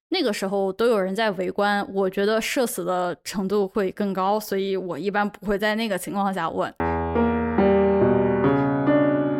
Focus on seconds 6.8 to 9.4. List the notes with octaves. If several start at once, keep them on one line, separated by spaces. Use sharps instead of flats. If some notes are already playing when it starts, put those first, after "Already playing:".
Already playing: E2
A#3
G3
B2
C#3
D4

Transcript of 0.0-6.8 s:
那个时候都有人在围观，我觉得社死的程度会更高，所以我一般不会在那个情况下问。